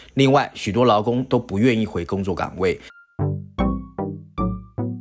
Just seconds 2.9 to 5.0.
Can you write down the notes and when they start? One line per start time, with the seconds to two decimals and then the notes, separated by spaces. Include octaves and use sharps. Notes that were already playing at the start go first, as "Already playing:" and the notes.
Already playing: F6
3.19 G2 D3 G3
3.58 A#1 G#2 E3 G3 C4 C#6
3.98 G2 D#3 G3
4.38 A#1 A2 F#3 D6
4.78 A2 F#3 B3